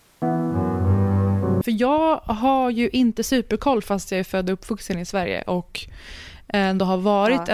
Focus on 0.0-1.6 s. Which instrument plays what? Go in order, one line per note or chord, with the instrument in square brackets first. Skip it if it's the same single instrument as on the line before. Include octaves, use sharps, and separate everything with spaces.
[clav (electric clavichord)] E3 B3 E4
[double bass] F#2
G2
[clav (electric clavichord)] C3 F#3 A3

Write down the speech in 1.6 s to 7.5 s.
För jag har ju inte superkoll fast jag är född och uppvuxen i Sverige. Och ändå har varit ja.